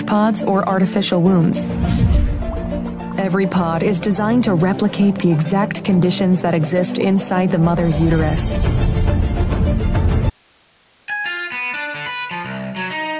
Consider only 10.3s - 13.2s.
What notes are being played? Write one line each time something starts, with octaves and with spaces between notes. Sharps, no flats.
G#5
F4
B3
D4
D3
B4
F3
C2
F#3
D#4